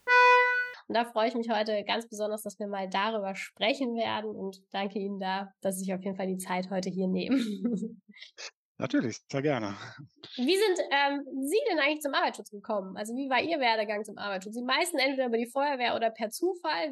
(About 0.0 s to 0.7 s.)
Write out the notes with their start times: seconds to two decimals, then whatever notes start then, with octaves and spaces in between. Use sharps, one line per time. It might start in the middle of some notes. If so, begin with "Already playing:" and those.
0.09 B4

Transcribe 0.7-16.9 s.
Und da freue ich mich heute ganz besonders, dass wir mal darüber sprechen werden und danke Ihnen da, dass Sie sich auf jeden Fall die Zeit heute hier nehmen. Natürlich, sehr gerne. Wie sind ähm, Sie denn eigentlich zum Arbeitsschutz gekommen? Also wie war Ihr Werdegang zum Arbeitsschutz? Die meisten entweder über die Feuerwehr oder per Zufall.